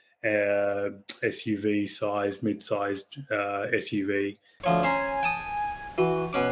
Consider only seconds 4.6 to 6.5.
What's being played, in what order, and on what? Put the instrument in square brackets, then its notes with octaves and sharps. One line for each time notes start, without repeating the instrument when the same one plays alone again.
[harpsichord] D2 F3 C#5
[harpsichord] C#4 C5 A#5 [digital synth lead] G#5
[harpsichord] G5 A5 D#6
[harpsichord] E3 [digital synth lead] F#4
[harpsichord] B2 C#4 D6 [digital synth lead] F#6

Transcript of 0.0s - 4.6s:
a SUV sized, mid sized uh, SUV